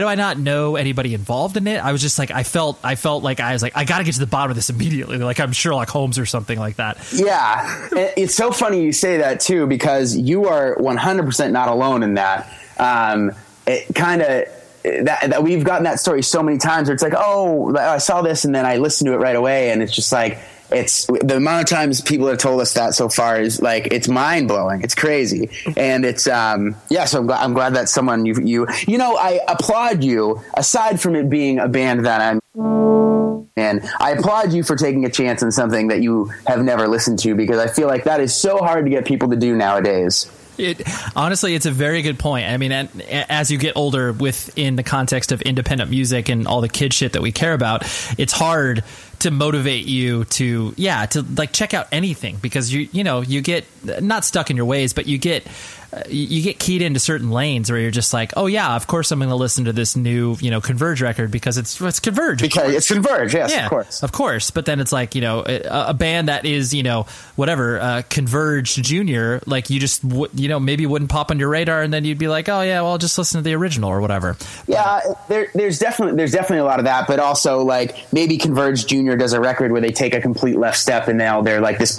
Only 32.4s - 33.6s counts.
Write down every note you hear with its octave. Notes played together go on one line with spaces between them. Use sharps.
F2 D3 A3